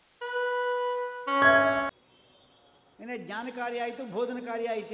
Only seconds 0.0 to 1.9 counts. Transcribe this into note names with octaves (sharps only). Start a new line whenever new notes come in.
B4
C#4
E5 G#6